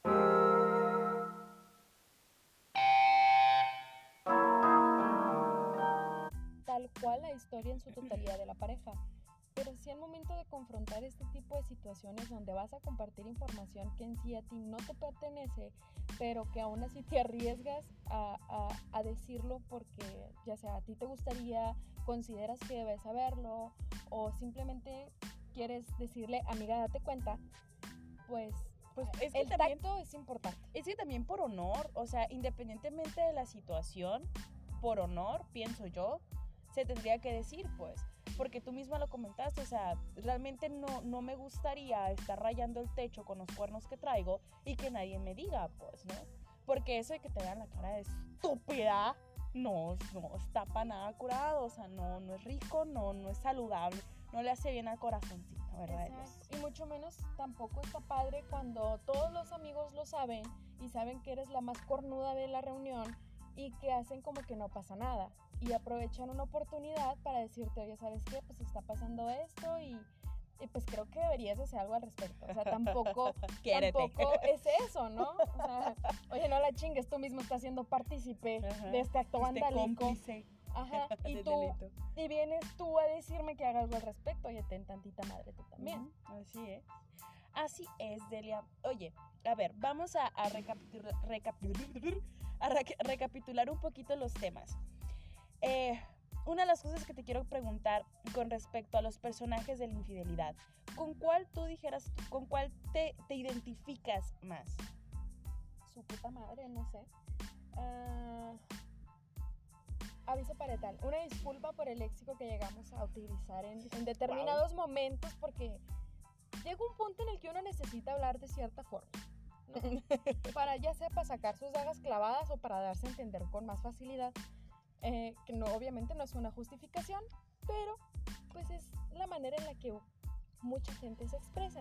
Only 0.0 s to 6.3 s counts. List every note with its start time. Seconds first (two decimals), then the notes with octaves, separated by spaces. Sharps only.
0.05 F3 G#3 G4 A#4 F5 E6
2.76 E5 G5
4.26 F#3 A#3 E4 A4
4.62 D#4 E4 F#4 G#4
4.98 G3 A3
5.27 D#3
5.74 G5 A#5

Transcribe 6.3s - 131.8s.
tal cual la historia en su totalidad de la pareja. Pero si al momento de confrontar este tipo de situaciones donde vas a compartir información que en sí a ti no te pertenece, pero que aún así te arriesgas a, a, decirlo porque ya sea a ti te gustaría, consideras que debes saberlo o simplemente quieres decirle, amiga, date cuenta, pues pues es que el tacto es importante. Es que también por honor, o sea, independientemente de la situación, por honor, pienso yo, se tendría que decir, pues, porque tú misma lo comentaste, o sea, realmente no, no me gustaría estar rayando el techo con los cuernos que traigo y que nadie me diga, pues, ¿no? Porque eso de que te vean la cara de estúpida, no, no está para nada curado, o sea, no, no es rico, no, no es saludable, no le hace bien al corazoncito, ¿verdad? Y mucho menos tampoco está padre cuando todos los amigos lo saben y saben que eres la más cornuda de la reunión y que hacen como que no pasa nada y aprovechan una oportunidad para decirte, oye, ¿sabes qué? Pues está pasando esto y Y pues creo que deberías hacer algo al respecto. O sea, tampoco, tampoco es eso, ¿no? O sea, oye, no la chingues, tú mismo estás siendo partícipe de este acto este vandálico. Ajá, y tú, y vienes tú a decirme que haga algo al respecto. Oye, ten tantita madre tú también. así es. Así es, Delia. Oye, a ver, vamos a, recapitular, recapitular un poquito los temas. Eh, una de las cosas que te quiero preguntar con respecto a los personajes de la infidelidad, ¿con cuál tú dijeras, con cuál te, identificas más? Su puta madre, no sé. Uh, aviso parental. Una disculpa por el léxico que llegamos a utilizar en, determinados momentos porque llega un punto en el que uno necesita hablar de cierta forma. para ya sea para sacar sus dagas clavadas o para darse a entender con más facilidad. Eh, que no, obviamente no es una justificación, pero pues es la manera en la que mucha gente se expresa.